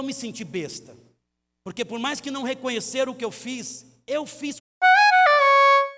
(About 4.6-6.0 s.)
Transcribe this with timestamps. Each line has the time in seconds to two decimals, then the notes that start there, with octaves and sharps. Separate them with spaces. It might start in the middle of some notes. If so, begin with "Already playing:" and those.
4.82 F#5
4.97 G#5
5.11 F#5
5.26 D5
5.41 C#5